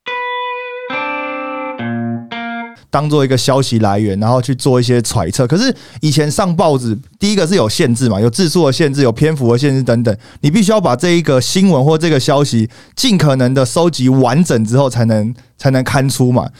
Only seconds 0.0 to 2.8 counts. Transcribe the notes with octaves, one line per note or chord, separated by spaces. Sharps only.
B4
C4 D4
A#2
A#3